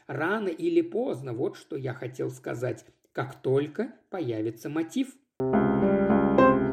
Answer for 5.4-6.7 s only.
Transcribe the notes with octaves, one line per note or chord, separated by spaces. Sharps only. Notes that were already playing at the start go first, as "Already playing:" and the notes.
Already playing: C3
C#2
G3
C#2
C3 C4 C5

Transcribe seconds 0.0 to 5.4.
Рано или поздно, вот что я хотел сказать. Как только появится мотив.